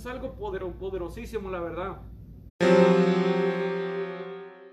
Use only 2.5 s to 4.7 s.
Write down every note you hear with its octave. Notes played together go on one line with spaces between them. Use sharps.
F3 F#3 C4 G4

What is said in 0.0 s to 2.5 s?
Es algo poderosísimo, la verdad.